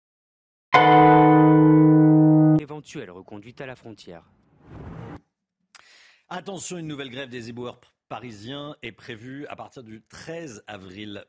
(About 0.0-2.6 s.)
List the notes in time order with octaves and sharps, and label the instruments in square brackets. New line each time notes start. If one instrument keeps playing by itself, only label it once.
[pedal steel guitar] D#3 A4 B4 F#5 C6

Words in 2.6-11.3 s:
éventuelle reconduite à la frontière. Attention, une nouvelle grève des éboueurs parisien est prévu à partir du 13 avril